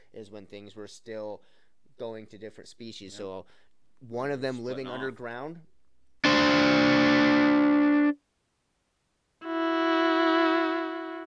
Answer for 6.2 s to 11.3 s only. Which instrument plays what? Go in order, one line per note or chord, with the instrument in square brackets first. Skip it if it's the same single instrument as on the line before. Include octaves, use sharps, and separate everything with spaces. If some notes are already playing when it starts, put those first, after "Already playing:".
[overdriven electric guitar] D4 C5
[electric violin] E4 F#4